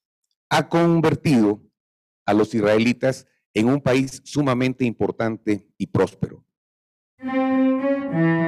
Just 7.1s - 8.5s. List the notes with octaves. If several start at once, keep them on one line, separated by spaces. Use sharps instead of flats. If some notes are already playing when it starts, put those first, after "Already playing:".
C4
C#4
E3